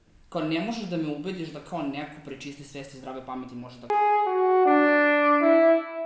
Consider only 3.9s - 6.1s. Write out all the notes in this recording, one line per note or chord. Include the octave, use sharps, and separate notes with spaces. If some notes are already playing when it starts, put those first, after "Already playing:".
Already playing: G#4
F#4
D4
E4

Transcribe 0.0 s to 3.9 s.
Kao ne možeš da me ubediš da kao neko prečisti svesti zdrave pameti može da